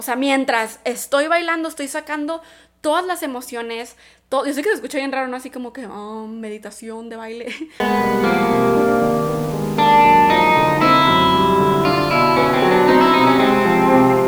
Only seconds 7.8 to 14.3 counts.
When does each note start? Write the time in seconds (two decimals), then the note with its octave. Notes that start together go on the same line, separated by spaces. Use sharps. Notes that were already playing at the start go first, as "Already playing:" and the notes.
Already playing: G#3 A#3 B3
7.98 C2
8.23 F3 A#3
8.49 C3
8.76 D4
9.01 D#3
9.27 B3
9.52 G#3
9.78 A#3 D4
10.04 F#2
10.30 F3 D#4
10.56 D3
10.81 C4 E4
11.07 F#2
11.34 G3
11.60 D3
11.85 D4 F4
12.11 B2 E4
12.36 B3 C#4
12.53 C4
12.62 F#3
12.71 D4
12.88 C4 D#4
13.01 E4
13.14 C3 D#4
13.27 C#4
13.39 G#3 C4
13.65 F3
13.91 C3